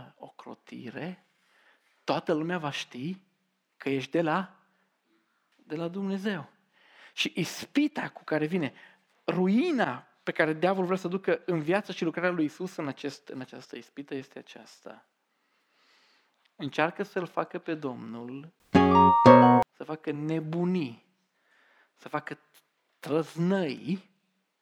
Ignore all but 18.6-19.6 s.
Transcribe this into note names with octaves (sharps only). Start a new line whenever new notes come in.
F#2 C#4 G#4
A#5 D6
B2 A#4 C5 C#5
F#5